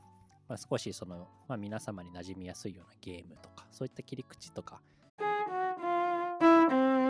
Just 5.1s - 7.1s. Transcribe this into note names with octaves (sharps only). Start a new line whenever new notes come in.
G#4
F#4
F4
E4
C4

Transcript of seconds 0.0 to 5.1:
まあ、少しその、まあ、皆様に馴染みやすいようなゲームとか、そういった切り口とか、